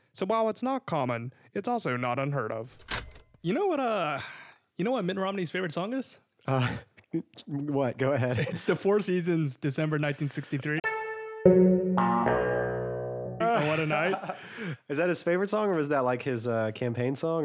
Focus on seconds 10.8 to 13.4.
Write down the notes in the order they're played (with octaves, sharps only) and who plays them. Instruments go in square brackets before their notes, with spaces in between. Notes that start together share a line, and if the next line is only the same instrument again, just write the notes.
[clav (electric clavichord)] A4
[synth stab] F#3
[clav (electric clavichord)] A#2
B1